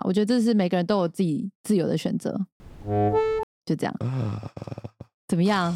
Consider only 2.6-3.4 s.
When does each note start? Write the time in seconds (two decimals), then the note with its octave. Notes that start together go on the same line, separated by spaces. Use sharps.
2.83 G#2
3.12 A4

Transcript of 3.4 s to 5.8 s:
就这样。怎么样？